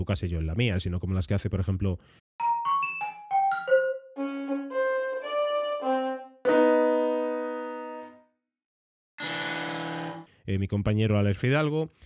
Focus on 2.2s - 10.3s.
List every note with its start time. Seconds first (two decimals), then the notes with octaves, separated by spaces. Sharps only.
2.40 A#5
2.65 C#6
2.83 E7
3.01 G#5
3.31 G5
3.52 F6
3.68 C5
4.17 C#4
4.72 C5
5.23 D5
5.83 C4
6.45 B3 D#4
9.20 E3 D4